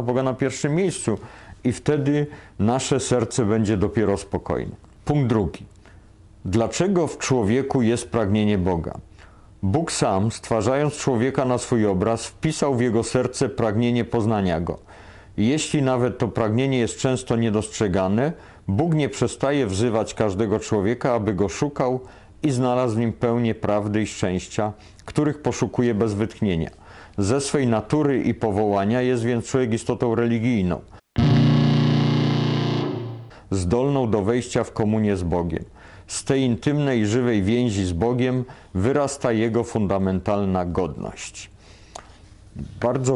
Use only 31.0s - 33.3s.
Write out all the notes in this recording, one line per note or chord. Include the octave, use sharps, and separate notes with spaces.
A#2 D3